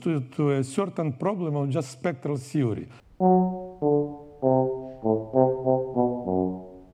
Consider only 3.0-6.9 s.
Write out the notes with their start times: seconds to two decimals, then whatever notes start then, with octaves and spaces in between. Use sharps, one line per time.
3.21 F#3
3.82 D3
4.43 C3
5.04 A2
5.34 C3
5.65 C3
5.95 B2
6.26 F#2